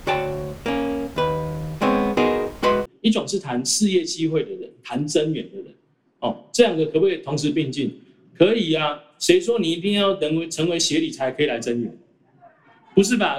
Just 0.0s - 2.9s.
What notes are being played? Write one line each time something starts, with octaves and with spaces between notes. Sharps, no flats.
D2 F#4 C#5 G5 A5
A#3 C#4
D#2 B4
G#3 B3 C4 C#5
B3 D#4 F#4 G#4 A#4 C5
G#3 F#4 B4 C6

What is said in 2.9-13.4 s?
一种是谈事业机会的人，谈增援的人。哦，这两个可不可以同时并进？可以呀、啊。谁说你一定要成为成为协理才可以来增援？不是吧？